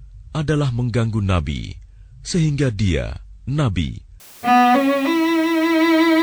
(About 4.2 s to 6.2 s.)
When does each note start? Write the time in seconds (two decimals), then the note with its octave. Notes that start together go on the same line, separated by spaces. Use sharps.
4.45 B3
4.74 C#4
5.05 E4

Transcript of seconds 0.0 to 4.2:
adalah mengganggu Nabi sehingga dia, Nabi,